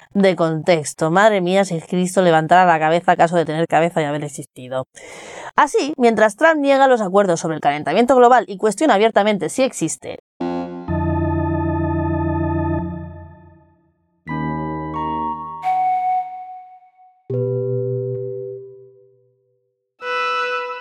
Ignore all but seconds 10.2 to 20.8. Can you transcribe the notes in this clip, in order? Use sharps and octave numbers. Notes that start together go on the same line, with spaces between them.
F2
F2 D3 F3 E4 D#5 A5
D#2 C#4 B5 B6
A#5 C#6
F#5
B2 G4 B4
B4 E6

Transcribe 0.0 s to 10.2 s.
de contexto. Madre mía, si Cristo levantara la cabeza acaso de tener cabeza y haber existido. Así, mientras Trump niega los acuerdos sobre el calentamiento global y cuestiona abiertamente si existe,